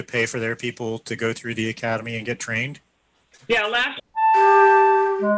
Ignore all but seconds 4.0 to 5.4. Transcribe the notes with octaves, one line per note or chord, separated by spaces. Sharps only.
A5
G4
G#3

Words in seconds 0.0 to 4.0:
to pay for their people to go through the academy and get trained? Yeah, last